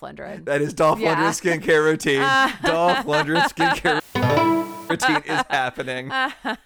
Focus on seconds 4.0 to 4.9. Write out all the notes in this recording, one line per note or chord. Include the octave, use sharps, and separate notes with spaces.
B3
B2
D3
E4